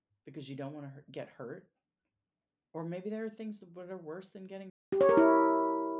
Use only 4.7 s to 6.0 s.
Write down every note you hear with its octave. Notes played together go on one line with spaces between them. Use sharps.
G4
C#5
A#4
E4